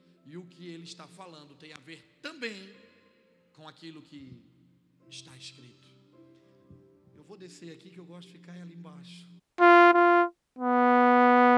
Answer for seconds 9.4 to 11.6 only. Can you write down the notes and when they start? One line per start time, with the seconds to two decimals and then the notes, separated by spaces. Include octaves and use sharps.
9.60 F4
9.94 F4
10.59 B3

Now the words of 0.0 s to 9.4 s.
e o que ele está falando tem a ver também com aquilo que está escrito. Eu vou descer aqui que eu gosto de ficar ali embaixo.